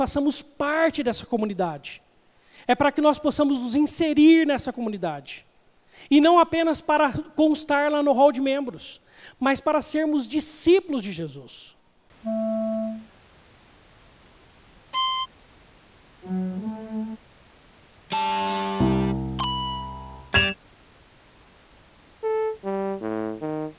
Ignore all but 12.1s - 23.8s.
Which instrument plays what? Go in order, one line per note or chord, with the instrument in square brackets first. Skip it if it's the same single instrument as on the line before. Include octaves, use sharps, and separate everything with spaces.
[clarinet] A3
[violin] C6
[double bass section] F#3
A3
[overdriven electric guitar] G3 A5
[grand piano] C2
[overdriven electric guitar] B5 C6
[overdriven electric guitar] G3 [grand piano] G#6 E7 F7
[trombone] A4
G3
A2
D#3